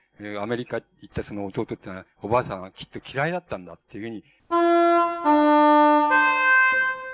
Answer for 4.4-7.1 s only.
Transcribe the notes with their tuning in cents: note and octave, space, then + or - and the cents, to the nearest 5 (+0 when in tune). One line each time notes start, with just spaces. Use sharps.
F4 -40
D4 +30
C5 -10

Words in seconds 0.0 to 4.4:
えー、アメリカ行ったその弟ってのは、おばあさんはきっと嫌いだったんだっていうふうに、